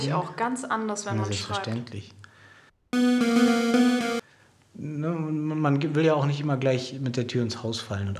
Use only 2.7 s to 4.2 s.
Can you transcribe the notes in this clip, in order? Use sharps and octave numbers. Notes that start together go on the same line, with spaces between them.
B3
A#3
B3
A#3
B3
A#3